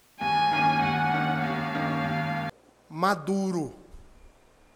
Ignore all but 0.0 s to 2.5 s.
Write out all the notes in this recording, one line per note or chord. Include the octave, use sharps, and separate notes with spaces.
D#2 G#5
D#3 A#3 C#4
D#2 F#5
D#3 A#3 C#4
D#2 F5
D#3 A#3 C#4
D#2